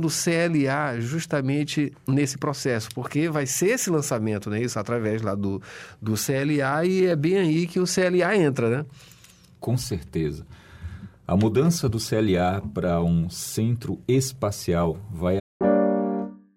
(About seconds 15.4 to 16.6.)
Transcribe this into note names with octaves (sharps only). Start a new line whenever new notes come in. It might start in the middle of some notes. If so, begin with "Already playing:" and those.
G3 A#3 D4 C#5